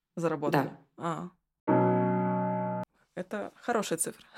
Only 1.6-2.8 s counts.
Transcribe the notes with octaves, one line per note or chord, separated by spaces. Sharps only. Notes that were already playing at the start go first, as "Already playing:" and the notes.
B2 F#3 C#4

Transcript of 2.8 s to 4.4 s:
это хорошая цифра.